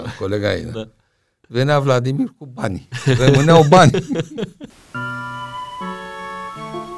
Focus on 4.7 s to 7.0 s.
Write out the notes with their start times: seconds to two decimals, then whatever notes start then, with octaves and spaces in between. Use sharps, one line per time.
4.94 B2 D5 B5 F6
5.81 F#3 A4 C#5 C#6
6.56 D#3 A3 C#6
6.74 F4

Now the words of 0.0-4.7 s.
Colega aici, da. da venea Vladimir cu bani. Rămâneau bani.